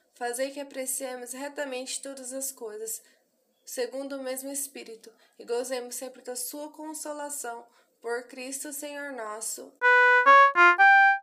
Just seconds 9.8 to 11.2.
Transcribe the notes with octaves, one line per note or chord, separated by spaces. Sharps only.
B4
C#5
F4
G5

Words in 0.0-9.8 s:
fazei que apreciemos retamente todas as coisas, segundo o mesmo Espírito, e gozemos sempre da sua consolação, por Cristo Senhor nosso.